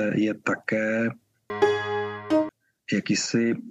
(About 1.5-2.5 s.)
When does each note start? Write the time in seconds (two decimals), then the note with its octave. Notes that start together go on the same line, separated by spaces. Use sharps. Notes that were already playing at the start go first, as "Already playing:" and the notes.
Already playing: G#2
1.62 G#4
2.30 D#4